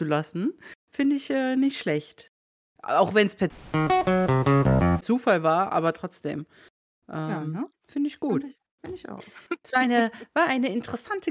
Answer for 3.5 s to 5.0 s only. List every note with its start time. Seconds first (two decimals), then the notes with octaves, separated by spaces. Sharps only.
3.74 D#3
3.90 F#4
4.07 F#3
4.28 C3
4.46 C#3
4.65 C2
4.81 F2